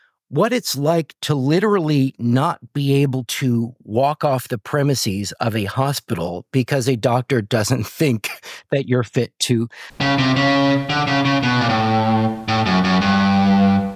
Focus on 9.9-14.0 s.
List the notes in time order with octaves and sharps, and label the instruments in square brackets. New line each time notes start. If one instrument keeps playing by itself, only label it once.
[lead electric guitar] C#3
C3
C#3
D3
C#3
C#3
B2
A#2
A2
A2
F#2
F#2
G2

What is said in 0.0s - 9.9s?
what it's like to literally not be able to walk off the premises of a hospital because a doctor doesn't think that you're fit to